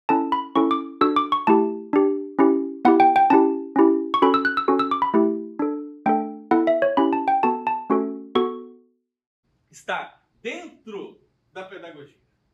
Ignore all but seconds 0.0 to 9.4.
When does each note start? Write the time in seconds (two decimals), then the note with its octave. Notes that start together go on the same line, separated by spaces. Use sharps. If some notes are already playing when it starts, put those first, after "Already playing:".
0.09 C#4 E4 A4 A5
0.32 B5
0.56 C#4 E4 A4 C#6
0.71 D6
1.01 D4 F#4 A4 E6
1.16 D6
1.32 C#6
1.47 A3 E4 G4 A5
1.93 D4 G4
2.39 C#4 E4 G4
2.85 B3 E4 G4 F#5
3.00 G5
3.16 G5
3.30 C#4 E4 G4 A5
3.76 C#4 E4 G4
4.14 C#6
4.22 C#4 F#4 A4 B5
4.34 E6
4.45 F#6
4.57 E6
4.68 C#4 F#4 A4
4.79 E6
4.91 D6
5.02 B5
5.14 A3 E4 G4
5.59 D4 A4
6.06 A3 D4 A4 G5
6.51 B3 E4 A4 F#5
6.67 E5
6.82 C#5
6.97 C#4 E4 G4 B5
7.13 A5
7.28 G5
7.43 B3 F#4 A4 A5
7.67 A5
7.90 A3 C#4 F#4 A4
8.35 B3 F#4 A4 C#6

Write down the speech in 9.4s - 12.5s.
está dentro da pedagogia.